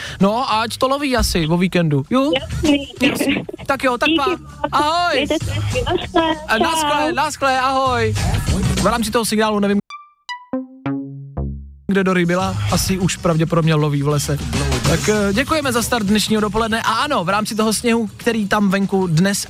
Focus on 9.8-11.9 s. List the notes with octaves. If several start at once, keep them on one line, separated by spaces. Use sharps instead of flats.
D6
B5
C4
C#3
C#2